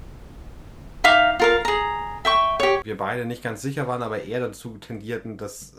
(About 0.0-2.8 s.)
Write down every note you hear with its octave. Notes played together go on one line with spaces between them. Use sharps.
D#4 E5 F5 D6
F4 A#4 F5
G#4 A#5
E5 G5 C#6
G4 C#5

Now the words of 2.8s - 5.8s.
wir beide nicht ganz sicher waren, aber eher dazu tendierten, dass